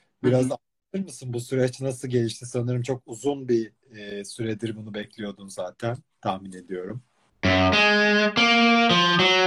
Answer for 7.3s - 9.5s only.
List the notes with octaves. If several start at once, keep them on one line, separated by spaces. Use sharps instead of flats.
F#2
G#3
A#3
F3
F#3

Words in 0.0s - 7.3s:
Biraz anlatır mısın bu süreç nasıl gelişti? Sanırım çok uzun bir e, süredir bunu bekliyordun zaten tahmin ediyorum.